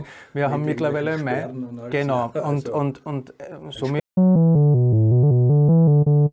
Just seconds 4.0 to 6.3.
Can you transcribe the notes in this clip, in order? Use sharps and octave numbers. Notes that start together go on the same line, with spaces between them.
F#3
E3
D3
B2
A2
B2
D3
B2
D3
E3
D3
D3